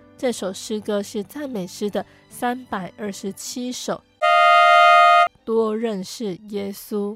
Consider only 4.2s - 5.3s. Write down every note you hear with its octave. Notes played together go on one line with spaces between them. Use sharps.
D#5 F5